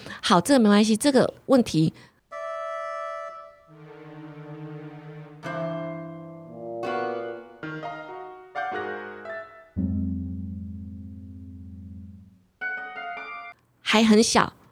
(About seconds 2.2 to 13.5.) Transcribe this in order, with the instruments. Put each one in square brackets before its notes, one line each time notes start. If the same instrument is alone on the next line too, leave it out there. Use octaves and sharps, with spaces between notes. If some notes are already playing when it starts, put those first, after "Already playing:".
[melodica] D5 E5
[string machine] D3 D#3
[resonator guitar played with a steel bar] G2 E3 C5
[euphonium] A#2
[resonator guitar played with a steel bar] A#3 B3 F#4
[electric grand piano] D#3 F6
D#5 F5 A#5
F#4
D5 F5 F#5 D6 G6
G#2 F#4 G#4 A#4 F#6 A#6
E5 A6
[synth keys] F2 G#2 F#3 G#3 C4
[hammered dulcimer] F#5
D#5
F5
D6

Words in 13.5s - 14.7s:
还很小，